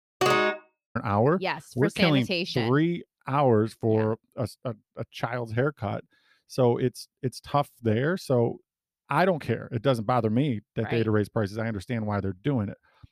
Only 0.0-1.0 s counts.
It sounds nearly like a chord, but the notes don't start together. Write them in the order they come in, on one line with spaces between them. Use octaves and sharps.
F#4 G#3 D#4